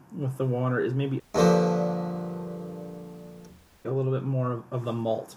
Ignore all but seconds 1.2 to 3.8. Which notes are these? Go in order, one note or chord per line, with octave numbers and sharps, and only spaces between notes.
G2 A#2 D3 F3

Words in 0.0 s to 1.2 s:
with the water is maybe